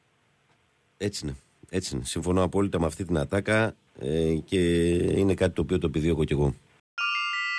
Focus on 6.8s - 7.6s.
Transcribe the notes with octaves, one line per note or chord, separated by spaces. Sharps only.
D6 F6 D#7 F7
C7
B6